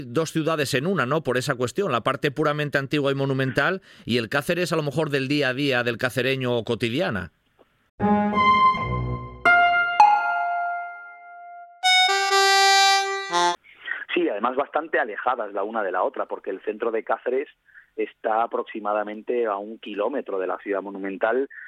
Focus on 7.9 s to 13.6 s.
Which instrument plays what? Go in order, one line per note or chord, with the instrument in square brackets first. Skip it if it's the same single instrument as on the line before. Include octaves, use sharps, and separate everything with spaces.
[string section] G#3
C6
B1
[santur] F5
[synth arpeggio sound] G#5
[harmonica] F#5
G4
G4
F3